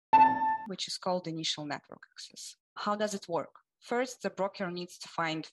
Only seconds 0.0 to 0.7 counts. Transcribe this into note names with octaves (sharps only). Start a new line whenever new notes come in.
A5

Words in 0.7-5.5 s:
which is called initial network access. How does it work? First, the broker needs to find